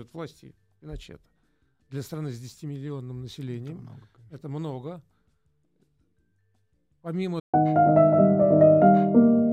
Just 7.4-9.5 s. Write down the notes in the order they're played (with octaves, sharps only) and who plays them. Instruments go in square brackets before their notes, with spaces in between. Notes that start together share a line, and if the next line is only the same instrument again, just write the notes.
[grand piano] D#3 F#5
F5
D#3 D#5
E5
E5
G3 D#5
D5
D#3
D#5
G3 F5
A#3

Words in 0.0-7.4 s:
вот власти Пиночета для страны с 10-миллионным населением. Это много, это много. Помимо